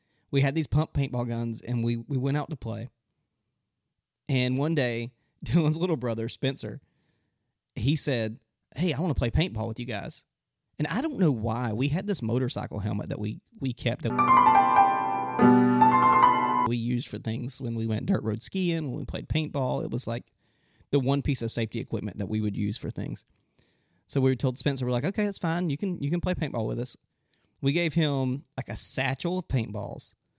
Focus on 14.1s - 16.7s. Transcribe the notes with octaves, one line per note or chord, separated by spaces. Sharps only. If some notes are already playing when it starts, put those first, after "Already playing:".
Already playing: B2 G3 B3
D6
C6
B5
A5
G5
G5
B2 G3 B3
A5
C6
C6
C6
B5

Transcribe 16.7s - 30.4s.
we used for things when we went dirt road skiing, when we played paintball. It was like the one piece of safety equipment that we would use for things. So we told Spencer, we're like, okay, that's fine. You can you can play paintball with us. We gave him like a satchel of paintballs,